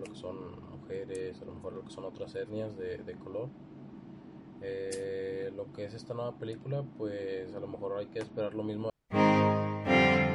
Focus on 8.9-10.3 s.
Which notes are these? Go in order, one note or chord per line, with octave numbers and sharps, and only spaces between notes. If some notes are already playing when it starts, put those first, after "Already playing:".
G#2 D#3 G#3 C4 D#4
F2 D3 G3 C4 F4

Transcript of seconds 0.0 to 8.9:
que son mujeres, a lo mejor lo que son otras etnias de, de color. Eh, lo que es esta nueva película, pues a lo mejor hay que esperar lo mismo